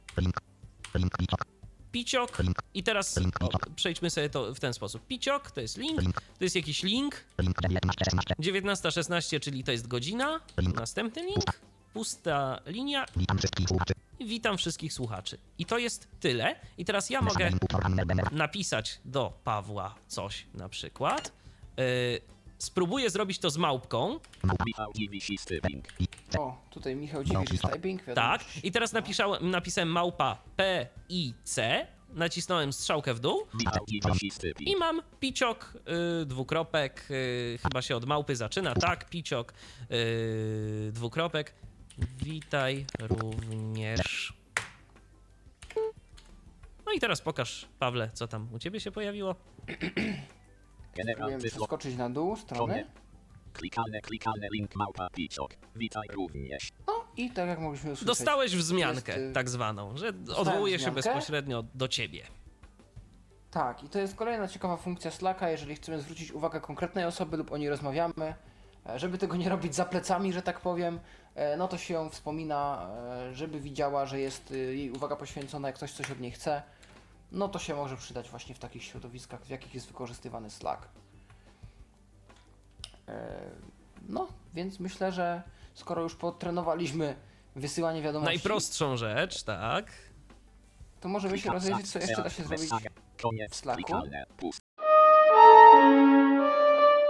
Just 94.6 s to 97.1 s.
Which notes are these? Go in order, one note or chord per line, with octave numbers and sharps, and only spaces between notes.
D#5
A4 A#5
C#4
D5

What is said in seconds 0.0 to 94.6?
Link. Link, klikok. Piciok i teraz o, przejdźmy sobie to w ten sposób. Piciok to jest link, to jest jakiś link, Link 19, 16. 19.16, czyli to jest godzina, następny link, pusta linia witam wszystkich słuchaczy. I to jest tyle. I teraz ja mogę napisać do Pawła coś na przykład. Yy, spróbuję zrobić to z małpką. Michał Dziwisz Styping. O, tutaj Michał Dziwisz z typing. Tak. wiadomość. I teraz napisałem, napisałem małpa P I C. Nacisnąłem strzałkę w dół Michał Dziwisz Styping. i mam piciok, y, dwukropek, y, chyba się od małpy zaczyna, tak, piciok, y, dwukropek. Witaj również. No i teraz pokaż, Pawle, co tam u ciebie się pojawiło. General przeskoczyć na dół strony. Klikalne, klikalne link małpa Piciok. Witaj również. No i tak jak mogliśmy usłyszeć. Dostałeś wzmiankę, jest, y, tak zwaną, że odwołuje się bezpośrednio do ciebie. Tak, i to jest kolejna ciekawa funkcja Slacka, jeżeli chcemy zwrócić uwagę konkretnej osoby lub o niej rozmawiamy. e, Żeby tego nie robić za plecami, że tak powiem, e, no to się ją wspomina, e, żeby widziała, że jest y, jej uwaga poświęcona, jak ktoś coś od niej chce. No to się może przydać właśnie w takich środowiskach, w jakich jest wykorzystywany Slack. E, No, więc myślę, że skoro już potrenowaliśmy wysyłanie wiadomości, Najprostszą rzecz, tak. to możemy się rozejrzeć, co jeszcze da się zrobić w Slacku.